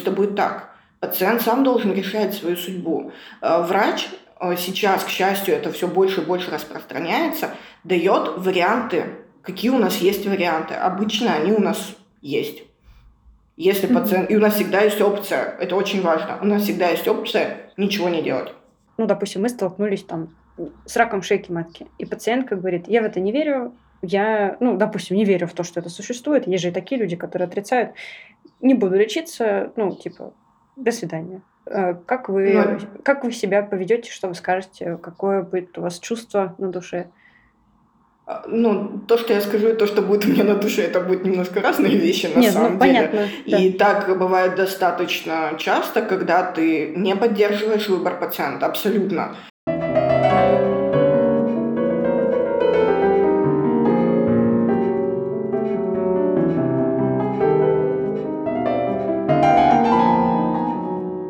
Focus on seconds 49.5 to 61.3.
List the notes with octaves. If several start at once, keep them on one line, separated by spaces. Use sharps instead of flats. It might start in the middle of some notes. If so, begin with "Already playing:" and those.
E3 D5 E5
D5 E5
C3
D#5 F5
C3 D5 E5
E5 F#5
G3 C#5
C5 D5
G3
C#4
D3 B4 C#5
A#3
G#3
E4
F3 B4 C#5
B4 C#5
B3
A#4 C5
G#3 A#4 C5
B4 C#5
E4
A#4 C5
F3 A4 B4
A4 B4
C4
G4
G3 G4
D#4
D3
A#3
F3 G#4
C#4
A#2
G#3
F#3 G4
C#4
C#3
A3
A3 G4
F#3
F#3
D4
E3
C3
C3
G3
G3 G#4
D#3 G4 A4
D#3 A4 B4
C4
G#3
D#4
B2 E5
F5
C4 D5 E5
G3
E4
D3 D#5 F5
F5 G5
B3
F#5 G#5
A#3 F5 G5
G5 A5
F3 B5
G#5 A#5
F3
D#4
B3 G#5 A#5
F#3
F#3